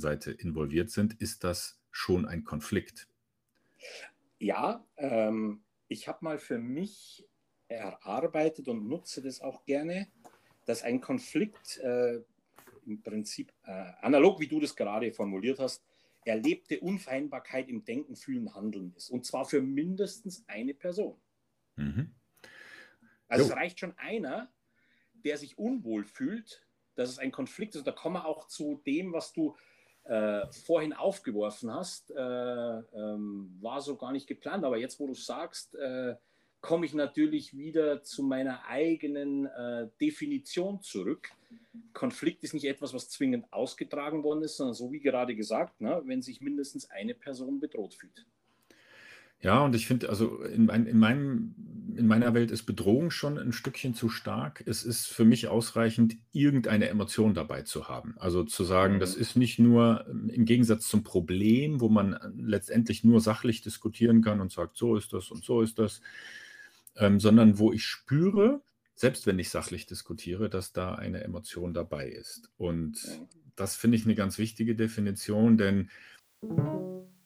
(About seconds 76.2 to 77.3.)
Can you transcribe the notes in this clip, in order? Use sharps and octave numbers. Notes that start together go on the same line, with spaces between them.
A3
E3
D3
D#4
F#3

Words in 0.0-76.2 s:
Seite involviert sind, ist das schon ein Konflikt. Ja, ähm, ich habe mal für mich erarbeitet und nutze das auch gerne, dass ein Konflikt äh, im Prinzip äh, analog, wie du das gerade formuliert hast, erlebte Unvereinbarkeit im Denken, Fühlen, Handeln ist. Und zwar für mindestens eine Person. Mhm. Also jo. es reicht schon einer, der sich unwohl fühlt dass es ein Konflikt ist. Und da kommen wir auch zu dem, was du äh, vorhin aufgeworfen hast. Äh, ähm, war so gar nicht geplant, aber jetzt, wo du sagst, äh, komme ich natürlich wieder zu meiner eigenen äh, Definition zurück. Konflikt ist nicht etwas, was zwingend ausgetragen worden ist, sondern so wie gerade gesagt, ne, wenn sich mindestens eine Person bedroht fühlt. Ja, und ich finde, also in, mein, in, meinem, in meiner Welt ist Bedrohung schon ein Stückchen zu stark. Es ist für mich ausreichend, irgendeine Emotion dabei zu haben. Also zu sagen, mhm. das ist nicht nur ähm, im Gegensatz zum Problem, wo man letztendlich nur sachlich diskutieren kann und sagt, so ist das und so ist das, ähm, sondern wo ich spüre, selbst wenn ich sachlich diskutiere, dass da eine Emotion dabei ist. Und das finde ich eine ganz wichtige Definition, denn